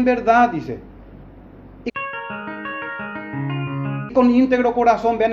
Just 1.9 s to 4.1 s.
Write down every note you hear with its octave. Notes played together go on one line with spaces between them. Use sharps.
C#5
A#4
G#3
D#4
C#5
A#4
G#3
D#4
C#3
F4
C#3
G#3